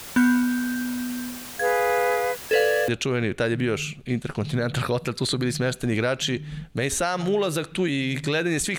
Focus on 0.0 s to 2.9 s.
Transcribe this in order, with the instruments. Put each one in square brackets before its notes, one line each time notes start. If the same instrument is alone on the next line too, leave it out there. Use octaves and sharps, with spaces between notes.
[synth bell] B3 G6
[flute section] G#4 B4 F5 [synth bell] G#6
[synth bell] A4 B4 F5 [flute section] D5 G#6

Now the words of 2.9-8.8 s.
je čuveni, tad je bio još Intercontinental Hotel, tu su bili smešteni igrači. Meni sam ulazak tu i gledanje svih